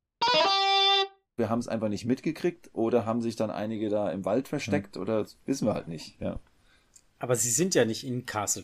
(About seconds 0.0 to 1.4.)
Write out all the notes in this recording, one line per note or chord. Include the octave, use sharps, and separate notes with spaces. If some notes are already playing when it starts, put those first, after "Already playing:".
A#4
B4
D#4
E4
G4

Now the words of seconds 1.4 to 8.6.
wir haben es einfach nicht mitgekriegt oder haben sich dann einige da im Wald versteckt mhm. oder wissen wir halt nicht, ja. Aber sie sind ja nicht in Castle